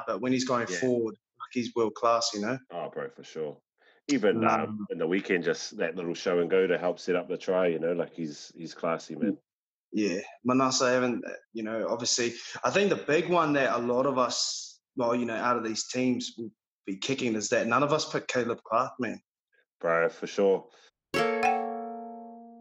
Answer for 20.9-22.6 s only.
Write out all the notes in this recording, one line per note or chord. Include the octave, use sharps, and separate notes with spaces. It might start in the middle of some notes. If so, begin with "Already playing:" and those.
A#3 A4 C#5
F#5 G5